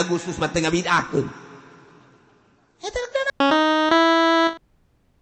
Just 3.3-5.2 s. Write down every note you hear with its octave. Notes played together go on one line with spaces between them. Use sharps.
C#4
D#4
E4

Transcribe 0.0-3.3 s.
Agustus mah tengah bidah kan ya,